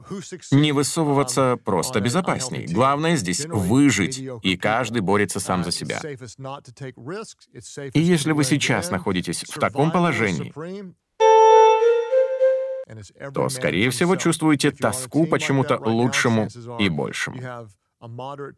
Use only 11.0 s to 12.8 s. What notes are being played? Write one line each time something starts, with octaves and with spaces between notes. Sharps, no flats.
A4 C5
B4
A#4
C5
C5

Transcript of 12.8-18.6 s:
то, скорее всего, чувствуете тоску почему-то лучшему и большему.